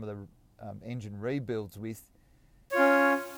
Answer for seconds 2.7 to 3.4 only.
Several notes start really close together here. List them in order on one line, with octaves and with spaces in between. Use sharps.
C#5 F4 C#4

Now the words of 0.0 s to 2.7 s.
of the um, engine rebuilds with